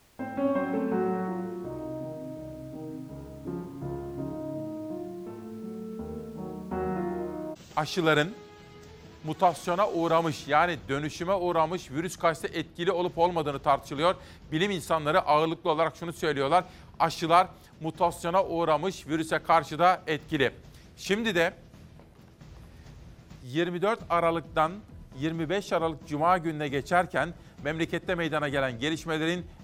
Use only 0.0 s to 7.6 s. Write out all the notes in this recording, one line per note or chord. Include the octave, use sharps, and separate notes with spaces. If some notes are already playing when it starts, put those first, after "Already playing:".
A2 C4 C5
C#4 C#5
F#3 C4 C5
A3 A4
A2 F#3 F#4
F#3 F4
C2 D#4
C3 D#3
C2
C3 D#3
C#2
C#3 F3
C#2 F4
C#3 F3 D#4
A2 D#4
F#3 F4
A2 A3 A4
F#3
D#2
D#3 F#3
D#2 F#3 F#4
F4
D#3 F#3
D#4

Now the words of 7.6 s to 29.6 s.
aşıların mutasyona uğramış yani dönüşüme uğramış virüs karşısında etkili olup olmadığını tartışılıyor. Bilim insanları ağırlıklı olarak şunu söylüyorlar. Aşılar mutasyona uğramış virüse karşı da etkili. Şimdi de 24 Aralık'tan 25 Aralık Cuma gününe geçerken memlekette meydana gelen gelişmelerin